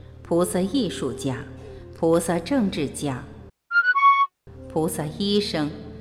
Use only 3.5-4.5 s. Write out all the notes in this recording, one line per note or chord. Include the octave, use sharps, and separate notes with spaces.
F6
F#6
C#6